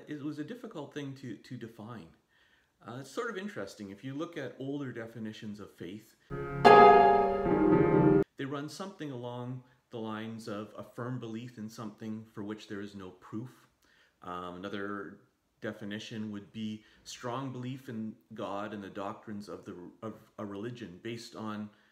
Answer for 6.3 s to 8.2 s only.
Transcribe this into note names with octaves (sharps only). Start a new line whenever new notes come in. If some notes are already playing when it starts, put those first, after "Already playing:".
Already playing: C#3 F3
G3 A#3 G#4 C#5 F5 G#5
F3
D#3 G3
C#3 F3
D#3 G3